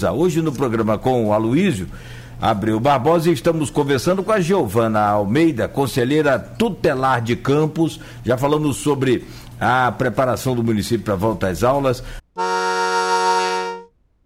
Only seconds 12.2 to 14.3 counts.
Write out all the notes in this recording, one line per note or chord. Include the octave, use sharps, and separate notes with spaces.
F#3 A#4